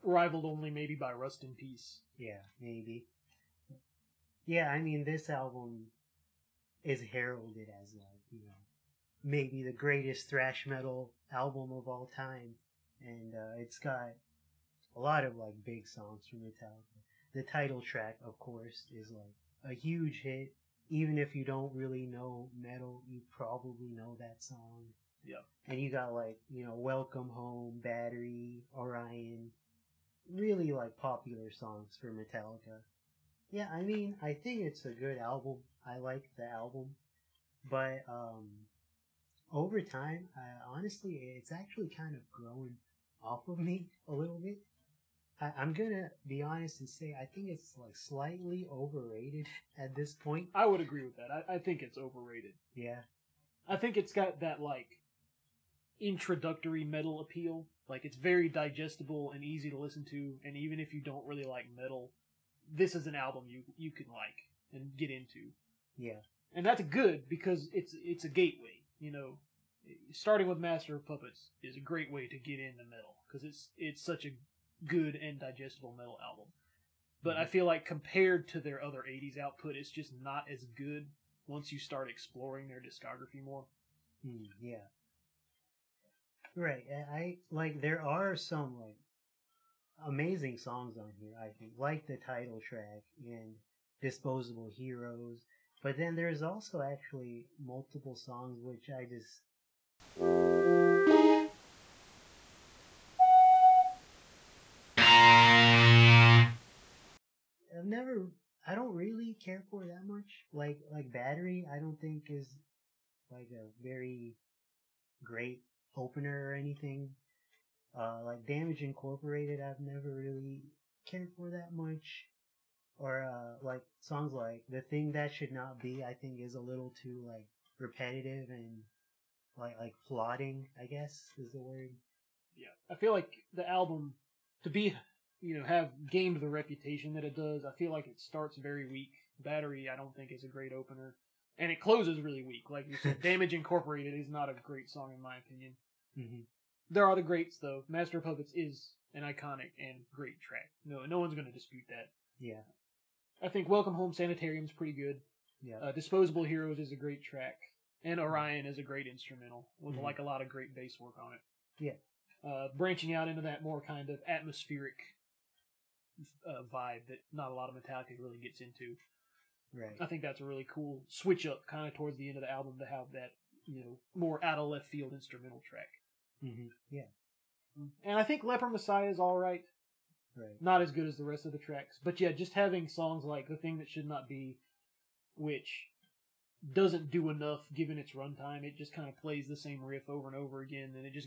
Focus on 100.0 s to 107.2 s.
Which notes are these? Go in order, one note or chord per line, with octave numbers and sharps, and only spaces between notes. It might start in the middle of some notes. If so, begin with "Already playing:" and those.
F2 G4
F3
D#4 E4 G#4
F#5
A#2 A#5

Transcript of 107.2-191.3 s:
I've never I don't really care for that much. Like like Battery I don't think is like a very great opener or anything. Uh like Damage Incorporated I've never really cared for that much. Or uh like songs like The Thing That Should Not Be I think is a little too like repetitive and like like plotting, I guess is the word. Yeah, I feel like the album to be, you know, have gained the reputation that it does. I feel like it starts very weak. Battery, I don't think is a great opener, and it closes really weak. Like you said, Damage Incorporated is not a great song in my opinion. Mm-hmm. There are the greats though. Master of Puppets is an iconic and great track. No, no one's going to dispute that. Yeah. I think Welcome Home Sanitarium's pretty good. Yeah. Uh, Disposable Heroes is a great track, and Orion is a great instrumental with Mhm. like a lot of great bass work on it. Yeah. Uh, branching out into that more kind of atmospheric uh, vibe that not a lot of Metallica really gets into. Right. I think that's a really cool switch up, kind of towards the end of the album, to have that you know more out of left field instrumental track. hmm Yeah. And I think Leper Messiah is all right, Right. not as good as the rest of the tracks, but yeah, just having songs like "The Thing That Should Not Be," which doesn't do enough given its runtime. It just kind of plays the same riff over and over again, and it just